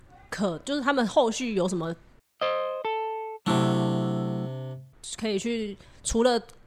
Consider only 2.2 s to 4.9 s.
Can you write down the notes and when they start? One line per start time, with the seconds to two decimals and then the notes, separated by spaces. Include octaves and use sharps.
2.41 C5 D#5
2.85 A4
3.46 C3 F#3 A3 D4 E4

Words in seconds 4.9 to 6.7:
可以去除了